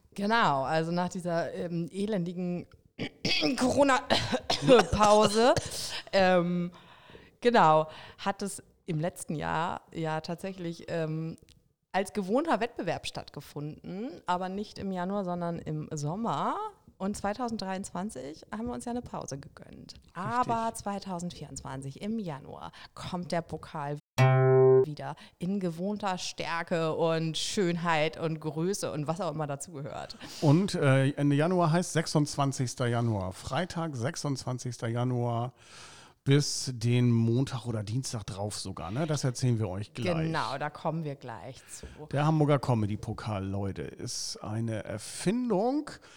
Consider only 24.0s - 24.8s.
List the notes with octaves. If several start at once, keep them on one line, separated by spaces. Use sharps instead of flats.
C3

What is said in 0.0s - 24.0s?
Genau, also nach dieser ähm, elendigen Corona-Pause, ähm, genau, hat es im letzten Jahr ja tatsächlich ähm, als gewohnter Wettbewerb stattgefunden, aber nicht im Januar, sondern im Sommer. Und 2023 haben wir uns ja eine Pause gegönnt. Aber 2024 im Januar kommt der Pokal